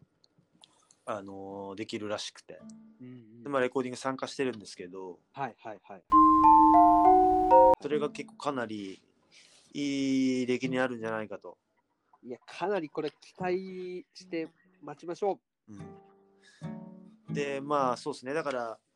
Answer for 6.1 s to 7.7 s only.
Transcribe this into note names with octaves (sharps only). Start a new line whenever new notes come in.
D#4 C6
A5
D#4
F5
F#4 F#5
C5 A#5